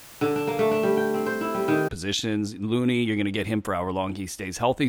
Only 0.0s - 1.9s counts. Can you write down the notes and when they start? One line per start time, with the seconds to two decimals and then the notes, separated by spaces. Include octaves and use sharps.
0.21 D3
0.36 D4
0.47 A#3
0.59 A3
0.71 D4
0.83 G3
0.97 G5
1.14 C4
1.26 C5
1.41 E4
1.54 G3
1.68 D#3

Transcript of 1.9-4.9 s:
positions. Looney, you're going to get him for however long he stays healthy.